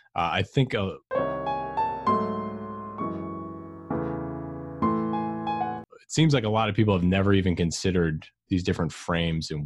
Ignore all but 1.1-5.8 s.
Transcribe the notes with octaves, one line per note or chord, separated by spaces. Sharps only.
C5
C2 C3 D#3 C#5
G#5
A5
G#2 F#3 A3 C6
F#2 E3 G#3 C#6
E2 C#3 E3 A3
A2 E3 A3 C6
G#5
G#5
F#5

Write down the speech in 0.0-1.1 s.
Uh, I think uh,